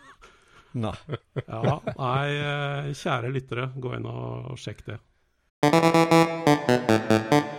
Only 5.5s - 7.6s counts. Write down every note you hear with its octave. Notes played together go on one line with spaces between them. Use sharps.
D3
E3
E3
E3
E3
D3
B2
A2
A2
D3